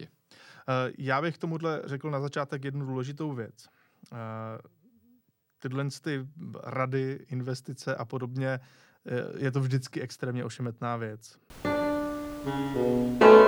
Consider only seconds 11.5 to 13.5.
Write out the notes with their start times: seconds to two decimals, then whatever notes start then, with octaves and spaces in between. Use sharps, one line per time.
11.65 D4
12.46 C#3
12.75 B2
13.21 G#3 A3 B3 C#4